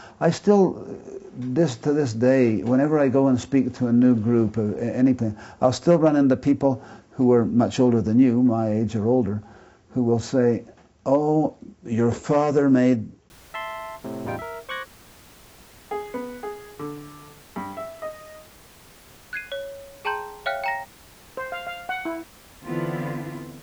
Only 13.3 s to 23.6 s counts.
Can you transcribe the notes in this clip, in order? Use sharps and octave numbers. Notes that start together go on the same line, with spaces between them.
E5 A5 C6
A2 C3
A1 E2 G3 D#4 F4 G5
A#4 E5
C5 C#6 D6 F#6 G#6 A#6
G#4
B3
G#4
D3
G2
E5
D#5
F#6 G#6 C7 D#7
C#5
G#4 G5 A5 A#5 C6 G6
C#5 E5 F5 G5 F6 F#6
G5 A#5 A#6
C5
F5
F5
F#5
E4
D3 E3 B3 C4 E4 F4